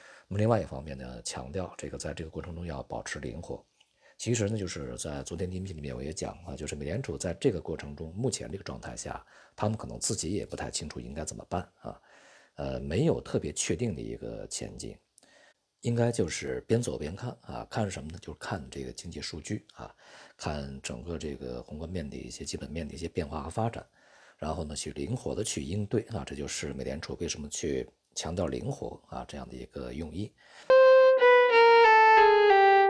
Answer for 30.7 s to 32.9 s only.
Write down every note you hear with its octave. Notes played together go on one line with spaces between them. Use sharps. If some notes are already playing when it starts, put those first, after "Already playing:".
Already playing: C5
B4
A#4
A4
G#4
G4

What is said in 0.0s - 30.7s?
那么另外一方面呢，强调这个在这个过程中要保持灵活。其实呢，就是在昨天音频里面我也讲啊，就是美联储在这个过程中，目前这个状态下，他们可能自己也不太清楚应该怎么办啊，呃，没有特别确定的一个前景，应该就是边走边看啊，看什么呢？就是看这个经济数据啊，看整个这个宏观面的一些基本面的一些变化和发展，然后呢，去灵活的去应对啊，这就是美联储为什么去。强调灵活啊，这样的一个用意。